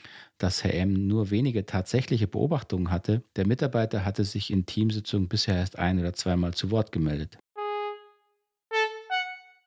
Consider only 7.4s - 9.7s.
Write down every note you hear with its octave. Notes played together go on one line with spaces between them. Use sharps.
G#4
A4
F#5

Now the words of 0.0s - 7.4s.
dass Herr M. nur wenige tatsächliche Beobachtungen hatte. Der Mitarbeiter hatte sich in Teamsitzungen bisher erst ein oder zweimal zu Wort gemeldet.